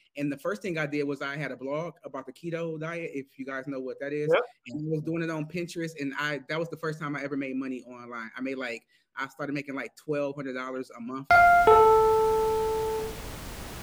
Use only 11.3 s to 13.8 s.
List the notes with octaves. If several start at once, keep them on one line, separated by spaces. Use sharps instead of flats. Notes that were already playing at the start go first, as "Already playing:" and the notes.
F5
A4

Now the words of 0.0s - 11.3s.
And the first thing I did was I had a blog about the keto diet, if you guys know what that is. Yep. And I was doing it on Pinterest. And I that was the first time I ever made money online. I made like I started making like twelve hundred dollars a month.